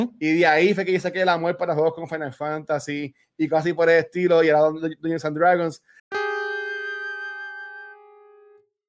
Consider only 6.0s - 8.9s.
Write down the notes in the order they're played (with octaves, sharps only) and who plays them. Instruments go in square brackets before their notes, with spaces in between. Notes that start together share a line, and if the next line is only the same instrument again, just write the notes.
[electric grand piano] G4 G#4 [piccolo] G6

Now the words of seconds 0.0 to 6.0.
y de ahí fue que yo saqué el amor para juegos como Final Fantasy y casi por el estilo, y era Dungeons and Dragons.